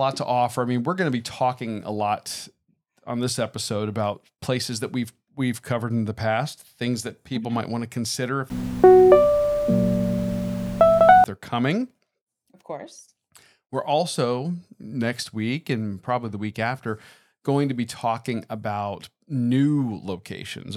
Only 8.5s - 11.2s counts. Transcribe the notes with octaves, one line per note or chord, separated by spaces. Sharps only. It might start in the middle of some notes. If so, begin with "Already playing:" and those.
Already playing: A#2 F#3 B3
F#4
D5
A#2 F#3 A#3
E5
E5
F#5